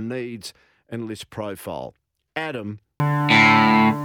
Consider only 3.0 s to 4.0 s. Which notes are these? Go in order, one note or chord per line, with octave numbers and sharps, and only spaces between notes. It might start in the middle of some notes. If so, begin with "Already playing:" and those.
Already playing: D3
A2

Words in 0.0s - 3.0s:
needs and list profile. Adam